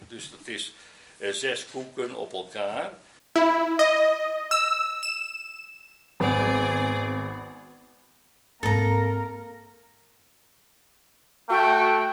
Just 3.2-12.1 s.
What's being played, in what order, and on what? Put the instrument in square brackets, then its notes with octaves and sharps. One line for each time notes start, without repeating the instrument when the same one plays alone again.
[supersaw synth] E4
D#5
E6
E7
[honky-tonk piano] G#1 [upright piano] B3 [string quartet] G#4 D5
[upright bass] G#2 C4 [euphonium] A#3 [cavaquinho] A4 A#5 [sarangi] A#4
[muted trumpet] A3 [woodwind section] F#4 G5